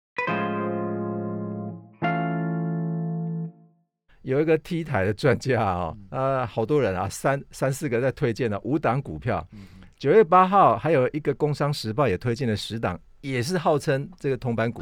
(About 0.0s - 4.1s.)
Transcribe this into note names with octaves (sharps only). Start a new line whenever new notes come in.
B4
A2 F3 G#3 C#4 F4 C5
E3 A3 C#4 F4 F5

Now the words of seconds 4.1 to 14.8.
有一个 T 台的专家啊，呃，好多人啊，三三四个在推荐的五档股票。九月八号还有一个《工商时报》也推荐了十档，也是号称这个铜板股。